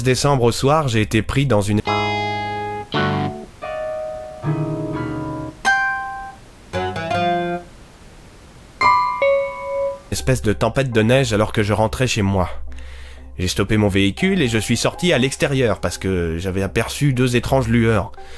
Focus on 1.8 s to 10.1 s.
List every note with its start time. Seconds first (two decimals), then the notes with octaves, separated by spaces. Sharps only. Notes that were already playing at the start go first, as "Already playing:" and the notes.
1.87 G#2 E4 G#4
2.94 G2 D3 A3 F#4
3.62 D5 D#5 F5 F#5 C#6
4.42 A#2 D3 D#3 C#4 E4 G#4
4.93 D#2 B2 C#5 B5 F6
5.65 G5 C6
6.73 F#2 F#3
6.96 E3
7.11 F3 F4
8.81 B5 C6 D6 C7
9.22 C#5